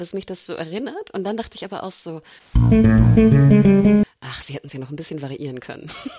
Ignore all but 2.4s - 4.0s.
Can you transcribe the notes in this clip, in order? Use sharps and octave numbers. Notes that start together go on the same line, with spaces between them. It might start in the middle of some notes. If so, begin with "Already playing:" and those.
A#1
A3
A2
A#1
A3
C#3
G#3
G3
G#3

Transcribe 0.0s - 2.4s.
dass mich das so erinnert. Und dann dachte ich aber auch so,